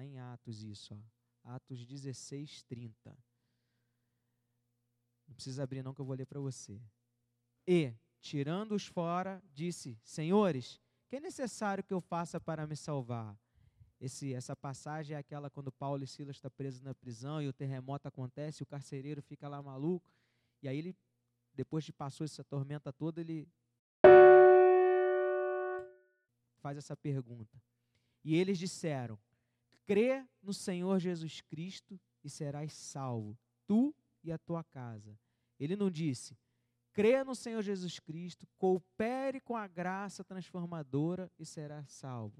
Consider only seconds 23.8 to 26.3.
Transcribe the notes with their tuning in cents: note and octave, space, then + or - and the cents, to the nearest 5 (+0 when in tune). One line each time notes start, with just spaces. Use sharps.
F#4 -10 D5 +0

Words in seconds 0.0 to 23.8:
em Atos isso, ó. Atos 16, 30. Não precisa abrir não que eu vou ler para você. E tirando-os fora, disse: Senhores, que é necessário que eu faça para me salvar? Esse, essa passagem é aquela quando Paulo e Silas estão presos na prisão e o terremoto acontece, o carcereiro fica lá maluco, e aí ele, depois de passou essa tormenta toda, ele